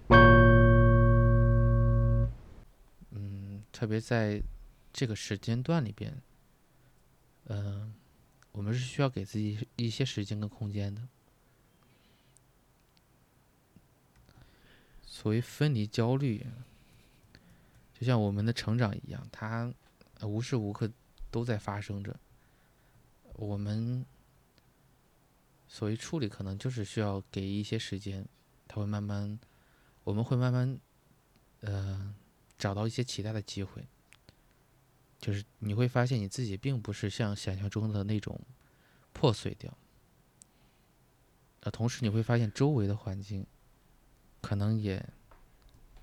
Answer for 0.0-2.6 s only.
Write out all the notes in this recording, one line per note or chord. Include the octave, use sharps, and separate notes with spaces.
G#1 A#2 C#5 C#6 G6